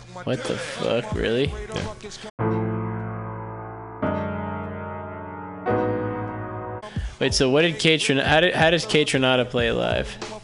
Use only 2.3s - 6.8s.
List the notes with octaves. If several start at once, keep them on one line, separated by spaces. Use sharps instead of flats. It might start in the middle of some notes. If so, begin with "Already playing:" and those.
A1 A2 F3 A3
F#2 D3 G#3 D4
A1 G#2 G#3 B3 F#4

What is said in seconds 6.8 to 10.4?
Wait. So what did K Tron- How did how does Kaytranada play live?